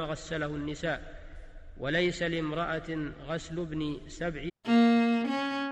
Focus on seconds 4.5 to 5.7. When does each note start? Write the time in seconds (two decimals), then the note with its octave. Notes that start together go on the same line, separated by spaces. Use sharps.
4.66 A#3
5.28 C#4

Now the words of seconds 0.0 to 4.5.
غسله النساء. وليس لامرأة غسل ابن سبع